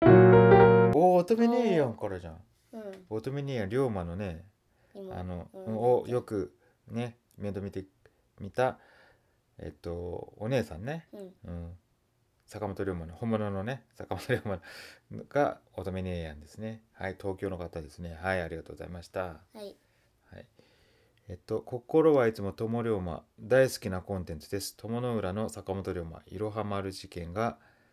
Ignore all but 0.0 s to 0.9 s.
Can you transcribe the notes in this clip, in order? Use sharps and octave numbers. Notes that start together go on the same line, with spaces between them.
E4
A#2 F#3 F#4
A#4
G4
A#4